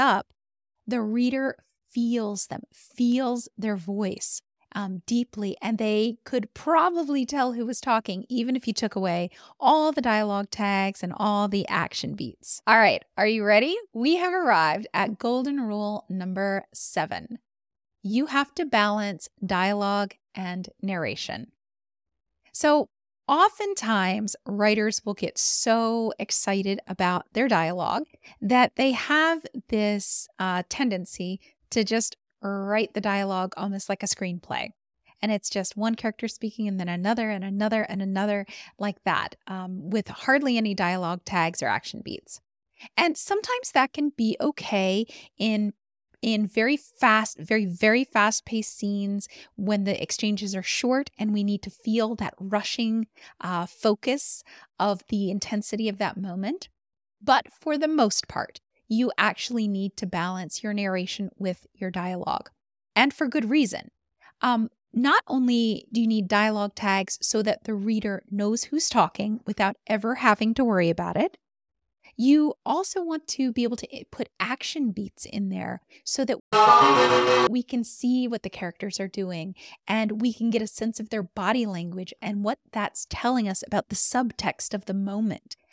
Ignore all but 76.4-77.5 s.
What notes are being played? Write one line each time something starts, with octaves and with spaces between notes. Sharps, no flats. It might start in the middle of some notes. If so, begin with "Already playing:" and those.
G#3
A#3
C3
A#2
A#2
A#2